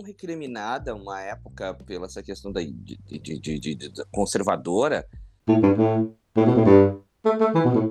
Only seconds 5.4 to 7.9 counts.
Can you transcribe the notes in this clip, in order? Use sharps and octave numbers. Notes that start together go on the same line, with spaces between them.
A2
G2
A2
A2
B2
A2
G2
A3
A3
E3
B2
A2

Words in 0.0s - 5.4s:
recriminada uma época pela essa questão da, de- de- de- de- conservadora,